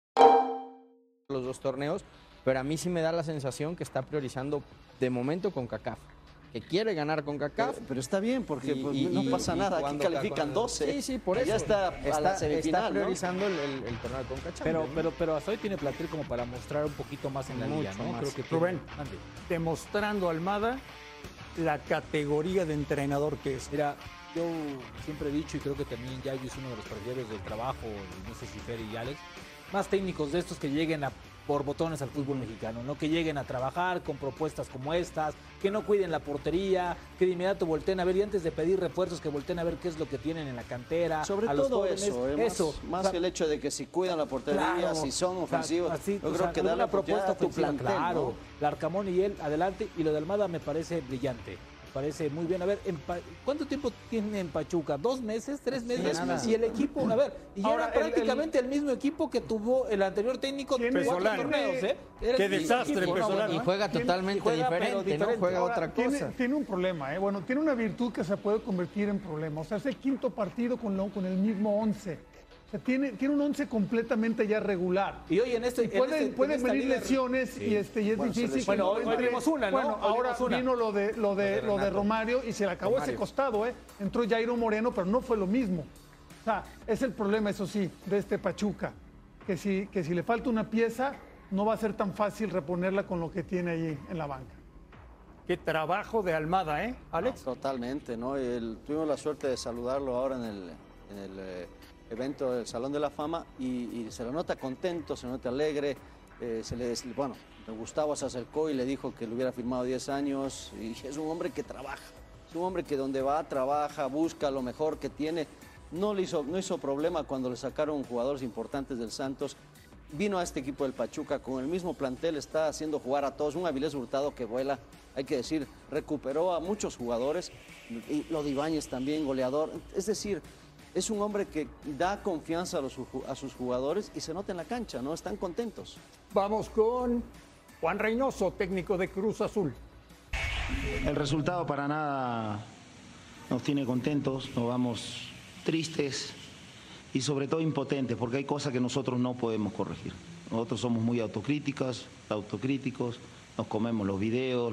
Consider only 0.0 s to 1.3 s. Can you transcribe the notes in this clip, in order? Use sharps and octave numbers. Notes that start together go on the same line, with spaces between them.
C4 A#4 G5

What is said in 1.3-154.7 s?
los dos torneos, pero a mí sí me da la sensación que está priorizando de momento con CACAF. que quiere ganar con CACAF. Pero, pero está bien, porque Y- pues, y- no y- pasa y nada, aquí califican con- 12. Sí, sí, por Ya eso. está, a la semifinal, está ¿no? priorizando el, el- el torneo de Conca Pero, pero, pero hasta hoy tiene plantel como para mostrar un poquito más en la liga, Mucho ¿no? más. Creo que Rubén, demostrando Almada la categoría de entrenador que es. Mira, yo siempre he dicho y creo que también ya es uno de los partidarios del trabajo, no sé si Fer y Alex, más técnicos de estos que lleguen a por botones al fútbol mexicano, no que lleguen a trabajar con propuestas como estas, que no cuiden la portería, que de inmediato volteen a ver y antes de pedir refuerzos que volteen a ver qué es lo que tienen en la cantera, Sobre a los todo jóvenes, eso, eh, más- eso, más, o sea, que el hecho de que si cuidan la portería, Claro. si son O sea, ofensivos, así, yo o creo sea, que darle propuesta oportunidad a tu plantel, claro. ¿no? Larcamón y él adelante y lo de Almada me parece brillante. Parece muy bien. A ver, en Pa- ¿cuánto tiempo tiene en Pachuca? ¿Dos meses? ¿Tres meses? Y el equipo, a ver, y Ahora, era el- prácticamente el, mismo equipo que tuvo el anterior técnico cuatro torneos, ¿eh? Era Qué desastre, equipo. Pesolano, y juega totalmente y juega, pero diferente, diferente. ¿no? Juega Ahora, otra tiene, cosa. tiene un problema, ¿eh? bueno, tiene una virtud que se puede convertir en problema. O sea, es el quinto partido con, lo- con el mismo once. O sea, tiene, tiene un once completamente ya regular. Y hoy en este. Y en pueden, este- en pueden esta venir liga- lesiones y, este, y es Bueno, difícil. Bueno, no hoy- vimos una, ¿no? Bueno, Hoy ahora una. vino lo de, lo de, lo de. Romario y se le acabó ese costado, ¿eh? Entró Jairo Moreno, pero no fue lo mismo. O sea, es el problema, eso sí, de este Pachuca. Que si, que si le falta una pieza, no va a ser tan fácil reponerla con lo que tiene ahí en la banca. Qué trabajo de Almada, ¿eh, Alex? Totalmente, ¿no? El- tuvimos la suerte de saludarlo ahora en el, en el eh, evento del Salón de la Fama y, se lo nota contento, se lo nota alegre. eh, se le, bueno, Gustavo se acercó y le dijo que le hubiera firmado 10 años y es un hombre que trabaja, es un hombre que donde va trabaja, busca lo mejor que tiene. No le hizo, no hizo problema cuando le sacaron jugadores importantes del Santos. Vino a este equipo del Pachuca con el mismo plantel, está haciendo jugar a todos. Un Avilés Hurtado que vuela, hay que decir, recuperó a muchos jugadores. Y lo de también, goleador. Es decir, es un hombre que da confianza a, los ju- a sus jugadores y se nota en la cancha, ¿no? Están contentos. Vamos con Juan Reynoso, técnico de Cruz Azul. El resultado para nada nos tiene contentos, nos vamos tristes y sobre todo impotentes, porque hay cosas que nosotros no podemos corregir. Nosotros somos muy autocríticos, autocríticos, nos comemos los videos,